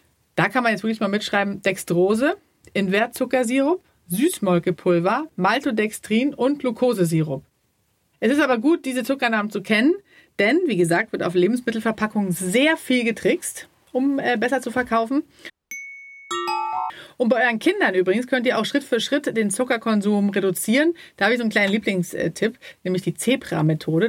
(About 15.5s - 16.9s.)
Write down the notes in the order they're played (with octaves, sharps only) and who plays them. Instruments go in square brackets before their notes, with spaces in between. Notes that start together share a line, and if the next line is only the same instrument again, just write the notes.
[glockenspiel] C#7
[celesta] F4 A#6 F7 [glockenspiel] D6 E6
[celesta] G#5 [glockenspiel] A5
[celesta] F#5 A#5 C6